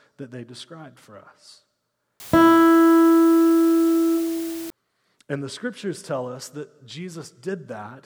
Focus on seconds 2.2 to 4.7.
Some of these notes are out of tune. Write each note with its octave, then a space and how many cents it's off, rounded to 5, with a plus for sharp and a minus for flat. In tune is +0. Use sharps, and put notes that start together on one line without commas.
E4 +5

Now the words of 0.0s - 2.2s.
that they described for us.